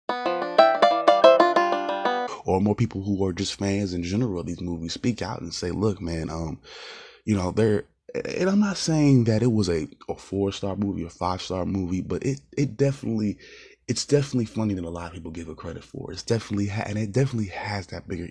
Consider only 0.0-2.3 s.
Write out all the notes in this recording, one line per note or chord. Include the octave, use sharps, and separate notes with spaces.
B3
F3
D4
E3 E5 G5
D4
D5 F5
E3
G3 D5 F5
E3 C5 E5
D4 F4
G3 F4
D4
G3
B3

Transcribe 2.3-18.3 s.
or more people who are just fans in general of these movies speak out and say, look, man, um, you know, they're and I'm not saying that it was a, a four star movie or five star movie, but it it definitely it's definitely funny than a lot of people give it credit for. It's definitely ha- and it definitely has that bigger